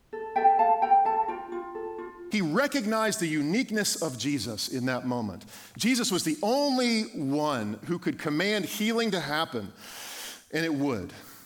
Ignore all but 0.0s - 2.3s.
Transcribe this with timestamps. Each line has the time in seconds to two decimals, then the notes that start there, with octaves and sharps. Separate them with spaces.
0.13 A4
0.36 A4 E5 G5
0.59 A4 F5 A5
0.82 A4 G5 A#5
1.05 A4 F5 A5
1.28 F4 G5 A#5
1.52 F4
1.75 A4
1.98 F4